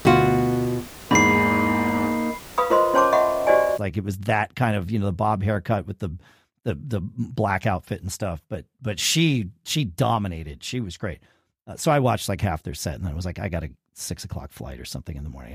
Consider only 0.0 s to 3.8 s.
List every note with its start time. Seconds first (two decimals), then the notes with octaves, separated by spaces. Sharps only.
0.05 D2 B2 F4 F#4
1.11 E2 G#2 A#3 D#4 B5 C7
2.58 B4 F5 B5 D#6
2.70 F4 A#4 C5 D#5 B5 C6
2.94 C#4 C5 C#5 A5 C6 D6
3.13 D#5 E5 F#5 B5 C#6
3.47 F#4 G4 C5 D5 D#5 G#5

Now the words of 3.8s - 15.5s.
Like it was that kind of, you know, the bob haircut with the the the black outfit and stuff. But but she she dominated. She was great. Uh, so I watched like half their set and then I was like, I got a six o'clock flight or something in the morning.